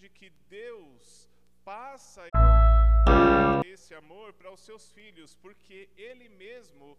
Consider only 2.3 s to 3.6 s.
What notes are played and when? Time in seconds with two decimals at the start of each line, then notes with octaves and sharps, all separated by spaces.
2.34 A1 E5
3.07 C#2 G3